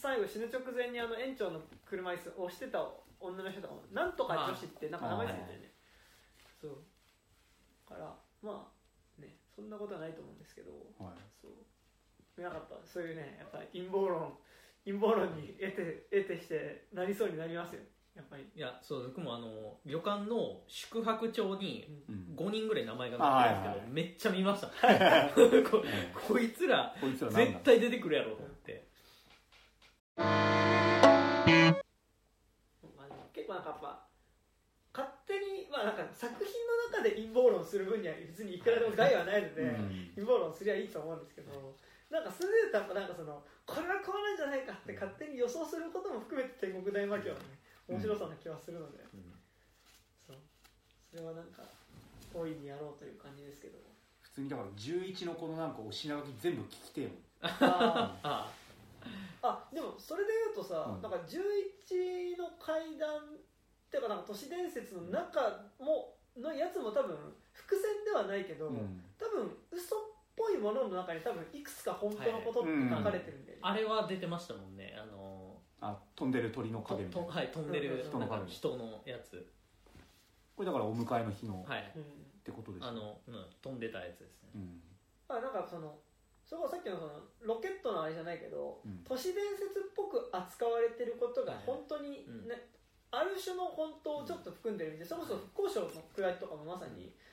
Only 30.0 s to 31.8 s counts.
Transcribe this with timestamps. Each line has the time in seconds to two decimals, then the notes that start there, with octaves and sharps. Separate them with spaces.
30.19 G#2 D#3 F3 D4 E4 F4
31.03 C#4 E5
31.47 E3 C#5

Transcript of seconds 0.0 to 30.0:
最後死ぬ直前にあの園長の車椅子を押してた女の人とかもなんとか女子ってなんか名前ついてるね。そう。だからまあねそんなことはないと思うんですけどう、はい、そう。なかった。そういうねやっぱ陰謀論陰謀論に得て得てしてなりそうになりますよ。やっぱり。いやそう僕もあの旅館の宿泊帳にうん、5人ぐらい名前が載ってるんですけど、めっちゃ見ました。ここいつらこいつらなんだ。絶対出てくるやろと思って。